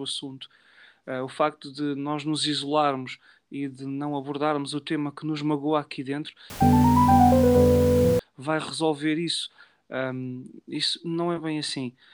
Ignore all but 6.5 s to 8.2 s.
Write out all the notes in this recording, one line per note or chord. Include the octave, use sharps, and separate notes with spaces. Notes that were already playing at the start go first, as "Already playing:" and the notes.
F2 D3 G3 B3 G5
A5
A#5
B5
F2 D3 G3 B3 G5
F#5
C5
B4
F2 D3 G3 B3 B4
A2 F3